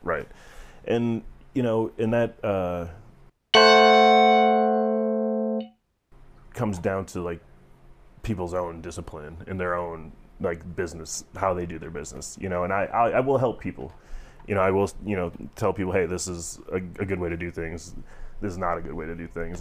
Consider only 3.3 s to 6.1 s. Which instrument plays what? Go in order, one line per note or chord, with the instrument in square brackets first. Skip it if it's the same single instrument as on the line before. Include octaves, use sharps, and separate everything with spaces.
[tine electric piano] A3 C5 [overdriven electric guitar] F#5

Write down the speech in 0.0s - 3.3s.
Right. And you know, and that uh,